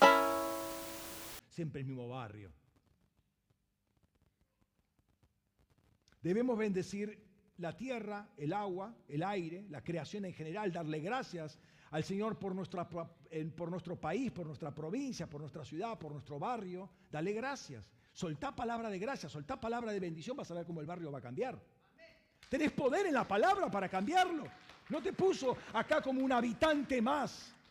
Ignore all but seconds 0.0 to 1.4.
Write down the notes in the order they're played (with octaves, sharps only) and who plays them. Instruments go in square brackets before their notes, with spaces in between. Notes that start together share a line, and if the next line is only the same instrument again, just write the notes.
[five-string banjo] C#4 E4 A#4 A5 B5